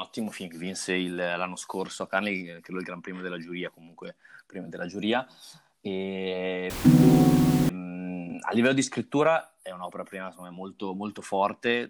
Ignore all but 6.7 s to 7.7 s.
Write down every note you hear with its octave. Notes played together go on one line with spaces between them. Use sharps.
D3 E3 F#3 B3 C4 D#4
C4 C#4 F#4